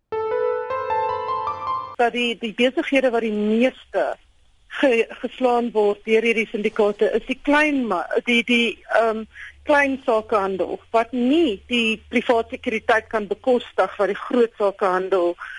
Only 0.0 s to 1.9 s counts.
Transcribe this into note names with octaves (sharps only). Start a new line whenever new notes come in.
A4
B4
C5
A5
B5
C6
D6
C6